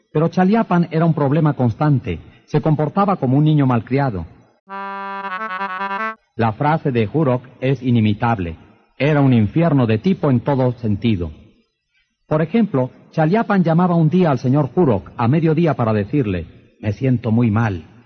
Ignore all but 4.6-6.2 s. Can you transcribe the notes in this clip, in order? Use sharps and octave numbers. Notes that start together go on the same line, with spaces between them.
G3
G3
F#3
A3
F#3
G3
F#3
G3
G3
A3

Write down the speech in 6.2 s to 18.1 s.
La frase de Hurok es inimitable. Era un infierno de tipo en todo sentido. Por ejemplo, Chaliapan llamaba un día al señor Hurok a mediodía para decirle, me siento muy mal,